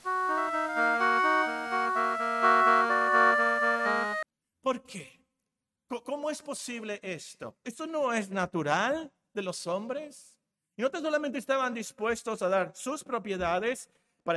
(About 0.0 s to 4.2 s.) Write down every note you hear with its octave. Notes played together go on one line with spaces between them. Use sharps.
F#4
D#4
E5
D#4
F5
A#3
F#4 F#5
D#4
A#3
F#4
A#3 E5
A#3
F#4
A#3
F#4 D5
A#3
A#3
A#3
D5
G#3 D#5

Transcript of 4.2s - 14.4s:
¿Por qué? ¿Cómo es posible esto? ¿Esto no es natural de los hombres? Y no solamente estaban dispuestos a dar sus propiedades, para